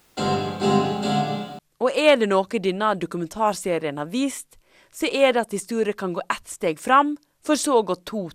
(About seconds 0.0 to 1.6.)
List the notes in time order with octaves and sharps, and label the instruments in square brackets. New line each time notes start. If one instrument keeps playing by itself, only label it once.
[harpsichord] G2 D3 F3 G#3 C4
G2 D3 F3 G#3 C4
D3 F3 G#3 D4